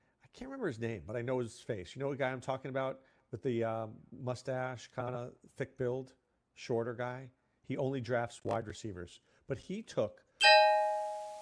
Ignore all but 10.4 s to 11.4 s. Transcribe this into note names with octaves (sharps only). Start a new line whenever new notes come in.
D#5 G#5 G6 E7 G7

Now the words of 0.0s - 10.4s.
I can't remember his name, but I know his face. You know the guy I'm talking about with the um, mustache, kind of thick build, shorter guy. He only drafts wide receivers, but he took